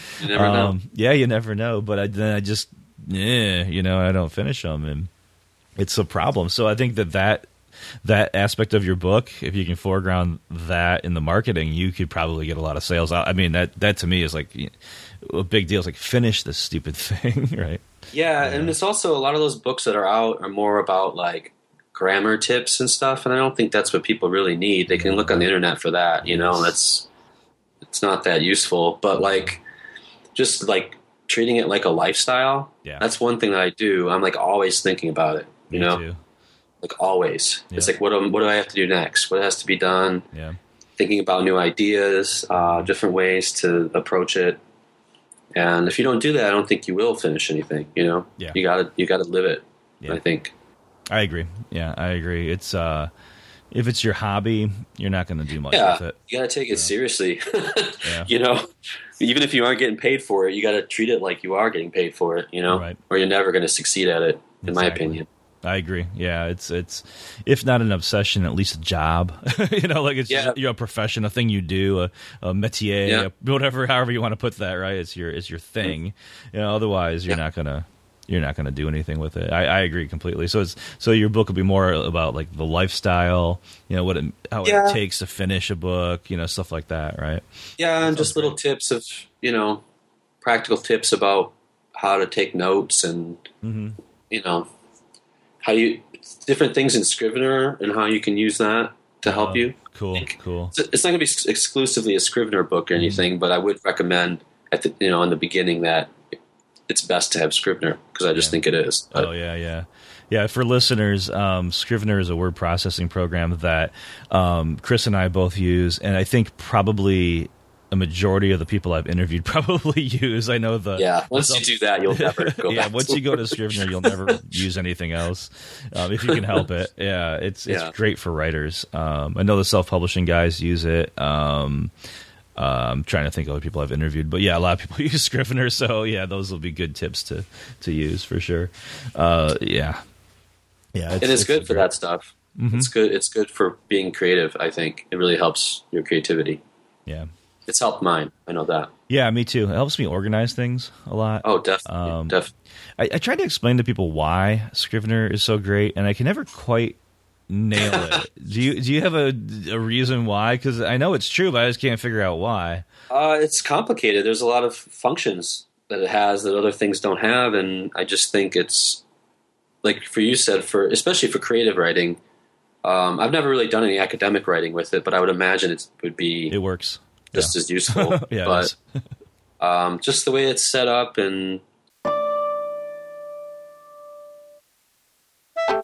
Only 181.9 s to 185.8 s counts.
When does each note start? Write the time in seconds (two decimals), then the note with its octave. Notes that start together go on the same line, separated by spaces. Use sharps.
182.05 D5 D6
185.56 E5
185.68 A3 G4 A5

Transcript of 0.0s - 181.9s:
You never know. Um, Yeah, you never know. But I, then I just, yeah, you know, I don't finish them, and it's a problem. So I think that that that aspect of your book, if you can foreground that in the marketing, you could probably get a lot of sales. I I mean, that that to me is like a big deal. It's like finish this stupid thing, right? Yeah, and it's also a lot of those books that are out are more about like grammar tips and stuff, and I don't think that's what people really need. They can look on the internet for that, you know. That's it's not that useful, but like just like treating it like a lifestyle. Yeah. that's one thing that I do. I'm like always thinking about it, you Me know, too. like always. It's like what what do I have to do next? What has to be done? Yeah. Thinking about new ideas, uh, different ways to approach it. And if you don't do that, I don't think you will finish anything. You know, Yeah. you gotta you gotta live it. Yeah. I think. I agree. Yeah, I agree. It's uh, if it's your hobby, you're not going to do much Yeah, with it. you gotta take it seriously. Yeah. You know, even if you aren't getting paid for it, you gotta treat it like you are getting paid for it. You know, Right. or you're never going to succeed at it. In my opinion. I agree. Yeah, it's it's if not an obsession, at least a job. you know, like it's Yeah. just, you know, a profession, a thing you do, a, a métier, Yeah. a- whatever, however you want to put that. Right? It's your it's your thing. You know, otherwise you're Yeah. not gonna you're not gonna do anything with it. I, I agree completely. So it's so your book will be more about like the lifestyle. You know what it, how Yeah. it takes to finish a book. You know stuff like that. Right? Yeah, and just sounds little tips of you know, practical tips about how to take notes and Mm-hmm. you know how you different things in Scrivener and how you can use that to help Uh, you. Cool. Cool. It's it's not going to be exclusively a Scrivener book or anything, but I would recommend at the you know in the beginning that it's best to have Scrivener because I just Yeah. think it is. Oh yeah, yeah, yeah. For listeners, um, Scrivener is a word processing program that um, Chris and I both use, and I think probably a majority of the people I've interviewed probably use. I know the yeah, once you do that, you'll never go yeah, back. once you go to Scrivener, you'll never use anything else um, if you can help it. Yeah, it's it's Yeah. great for writers. Um, I know the self publishing guys use it. Um, I'm trying to think of other people I've interviewed, but yeah, a lot of people use Scrivener. So yeah, those will be good tips to to use for sure. Uh, yeah, yeah, it is good for that stuff. Mhm. It's good. It's good for being creative. I think it really helps your creativity. Yeah, It's helped mine. I know that. yeah, me too. It helps me organize things a lot. Oh, definitely, Um, definitely. I, I try to explain to people why Scrivener is so great, and I can never quite nail it. do you do you have a, a reason why? Because I know it's true, but I just can't figure out why. Uh, it's complicated. There's a lot of functions that it has that other things don't have, and I just think it's like for you said for especially for creative writing. Um, I've never really done any academic writing with it, but I would imagine it would be It works. just as useful. Yeah, but um, just the way it's set up, and